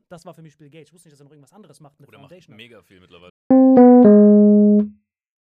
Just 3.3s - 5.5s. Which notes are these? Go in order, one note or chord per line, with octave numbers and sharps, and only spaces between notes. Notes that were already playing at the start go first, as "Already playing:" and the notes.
C4
B3
G#3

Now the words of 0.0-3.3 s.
Das war für mich Bill Gates. Ich wusste nicht, dass er noch irgendwas anderes macht, eine Oder macht Foundation. hat. mega viel mittlerweile.